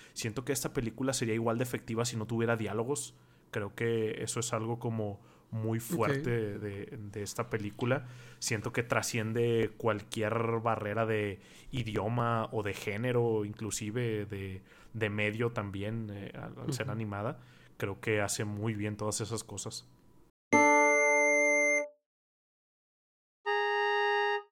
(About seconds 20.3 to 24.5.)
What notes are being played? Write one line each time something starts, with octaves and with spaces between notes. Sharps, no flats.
D4 A4 C7
G#4 A#5